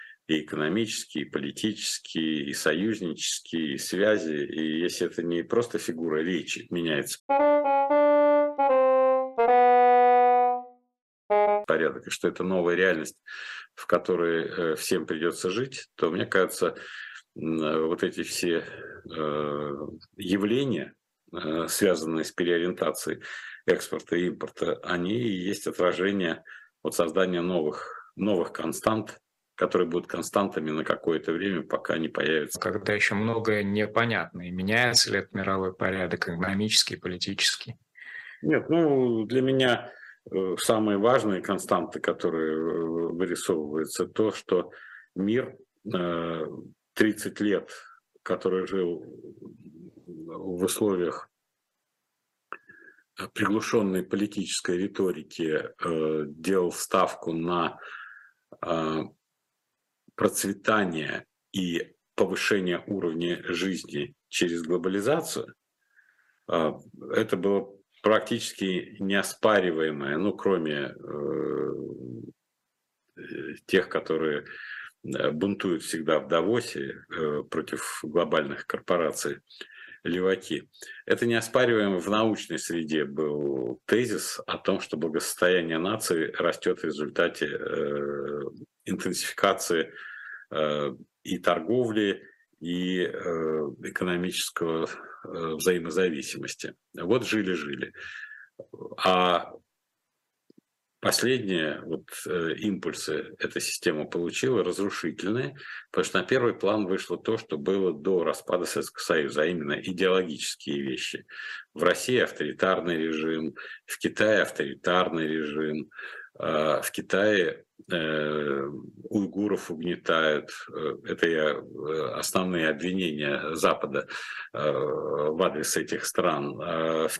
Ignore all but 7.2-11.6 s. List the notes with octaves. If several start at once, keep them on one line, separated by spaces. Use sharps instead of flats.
C#4
D4
C#4
D4
C#4
C4
A#3
B3
G#3
G#3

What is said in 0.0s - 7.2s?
и экономические, и политические, и союзнические, и связи. И если это не просто фигура речи, меняется